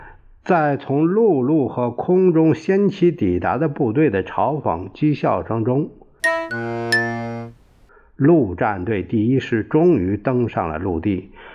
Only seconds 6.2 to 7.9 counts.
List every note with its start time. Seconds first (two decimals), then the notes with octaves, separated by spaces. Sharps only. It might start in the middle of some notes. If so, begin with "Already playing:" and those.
6.24 E4 A#6
6.51 A#2 F#6
6.92 A6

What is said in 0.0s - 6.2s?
在从陆路和空中先期抵达的部队的嘲讽讥笑声中。